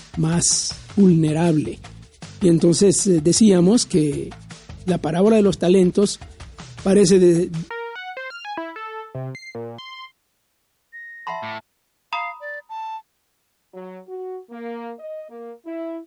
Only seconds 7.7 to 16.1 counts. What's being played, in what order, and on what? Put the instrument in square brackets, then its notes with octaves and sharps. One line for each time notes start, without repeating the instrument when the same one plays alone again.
[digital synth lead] A#4
F#5
C5
F6
G#5
E4
A4
C3
C7
A#2
C6
[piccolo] A#6
[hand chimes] E5 A5 [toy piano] F#5 B5 C6
[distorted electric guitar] A2 [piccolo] D6
[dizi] F5 [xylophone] A#5 B5 D#6
[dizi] D5
A5
[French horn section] F#3
F#4
A#3
D#5
A#3
E4